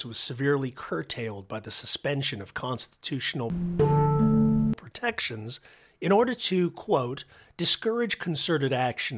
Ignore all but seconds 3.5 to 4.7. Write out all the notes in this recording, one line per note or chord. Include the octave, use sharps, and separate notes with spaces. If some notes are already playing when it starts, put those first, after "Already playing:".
Already playing: F3
D3 A4
A3